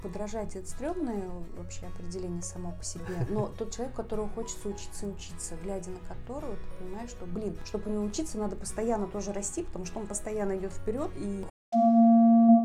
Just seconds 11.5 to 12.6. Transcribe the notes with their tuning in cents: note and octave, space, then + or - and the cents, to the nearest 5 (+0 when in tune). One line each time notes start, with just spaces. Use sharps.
A#3 -25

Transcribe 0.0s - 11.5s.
подражать, это стрёмное вообще определение само по себе, но тот человек, которого хочется учиться и учиться, глядя на которого, ты понимаешь, что, блин, чтобы него учиться, надо постоянно тоже расти, потому что он постоянно идет вперед, и